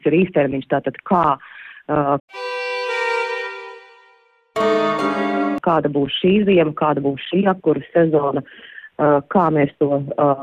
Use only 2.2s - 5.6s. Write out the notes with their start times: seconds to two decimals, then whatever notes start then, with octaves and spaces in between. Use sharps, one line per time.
2.31 G4 B4
2.88 A#4
4.56 D#3 G#3 D4 D#4 A4 E5 C#6
4.99 G3 G#3 C#4 D4 F5